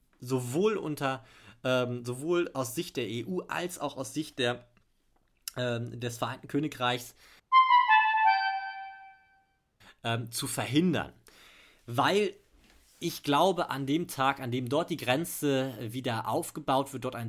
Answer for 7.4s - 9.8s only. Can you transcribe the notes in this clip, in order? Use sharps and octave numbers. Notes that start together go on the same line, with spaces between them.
C6
B5
A5
A5
G5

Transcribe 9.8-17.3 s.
ähm, zu verhindern. Weil ich glaube, an dem Tag, an dem dort die Grenze wieder aufgebaut wird, dort eine